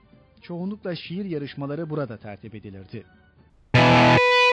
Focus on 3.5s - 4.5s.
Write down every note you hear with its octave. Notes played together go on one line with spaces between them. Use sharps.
B2 E3
B4